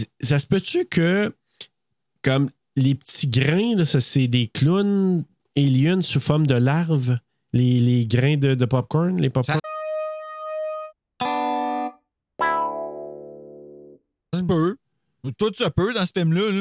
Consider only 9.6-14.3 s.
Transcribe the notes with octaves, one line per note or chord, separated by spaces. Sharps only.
D#5
B3 D4
D2 E4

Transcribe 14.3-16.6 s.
Ça se peut. Tout se peut dans ce film-là, là.